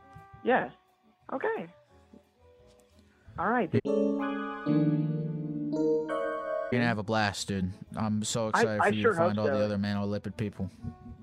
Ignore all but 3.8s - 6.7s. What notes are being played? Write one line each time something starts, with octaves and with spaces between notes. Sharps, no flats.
G#3 C#4 A4 C#5 D5
G#5 C6 D6 D#6 F#6 G#6
D#3 F3 A3 A#3 D4
D#4 A#4
C#5 D#5 E5 C#6 F#6 G6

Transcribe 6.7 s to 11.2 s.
You're gonna have a blast, dude. I'm so excited I for you sure to find all the so. other nanolipid people.